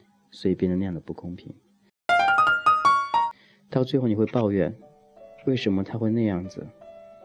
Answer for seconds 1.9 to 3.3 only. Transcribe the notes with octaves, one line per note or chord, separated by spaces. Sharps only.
F5
G5
F6
D#6
F6
D#6
C#6
A#5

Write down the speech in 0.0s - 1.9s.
所以变得那样的不公平。